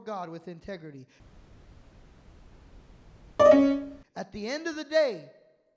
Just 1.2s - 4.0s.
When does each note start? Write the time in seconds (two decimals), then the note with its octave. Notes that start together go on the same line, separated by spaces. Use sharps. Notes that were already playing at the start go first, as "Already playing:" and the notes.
3.40 D5
3.45 D#5
3.51 C#4